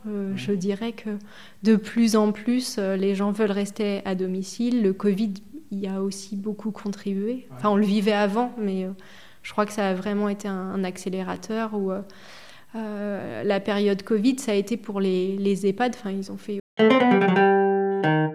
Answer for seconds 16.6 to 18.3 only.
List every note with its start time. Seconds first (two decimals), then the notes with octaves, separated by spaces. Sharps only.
16.79 A3
16.90 C4
17.00 B3
17.11 G3
17.21 G3
17.28 F#3
17.36 G3
18.04 D#3